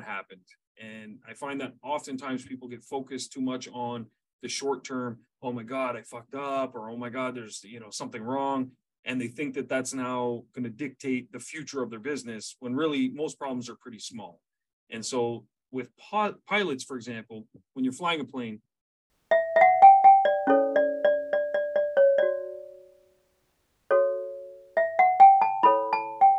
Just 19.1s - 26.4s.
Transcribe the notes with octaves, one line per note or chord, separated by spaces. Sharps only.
E5
E5
F#5
G5
G5
D5
C#4 E4 A4 C#5
D5
D5
D5
D5
D5
C#5
F#4 C#5 D5
F#4 A4 C#5
E5
F#5
G5
A5
E4 A4 C#5 B5
A5
G5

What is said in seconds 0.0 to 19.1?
happened. And I find that oftentimes people get focused too much on the short term. Oh my God, I fucked up, or oh my God, there's you know something wrong, and they think that that's now going to dictate the future of their business. When really most problems are pretty small. And so with pi- pilots, for example, when you're flying a plane,